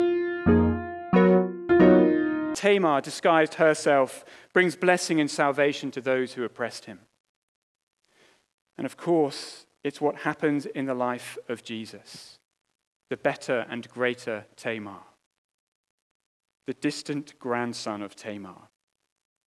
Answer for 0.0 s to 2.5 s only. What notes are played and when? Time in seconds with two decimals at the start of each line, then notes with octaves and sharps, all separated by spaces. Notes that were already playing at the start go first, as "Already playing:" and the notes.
Already playing: F4
0.46 F2 F3 A#3 D#4 G#4
1.13 F#3 B3 F#4 A#4 C#5
1.69 F4
1.79 F#3 B3 D#4 F#4 A#4 C#5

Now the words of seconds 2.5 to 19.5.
Tamar disguised herself, brings blessing and salvation to those who oppressed him. And of course, it's what happens in the life of Jesus, the better and greater Tamar the distant grandson of Tamar.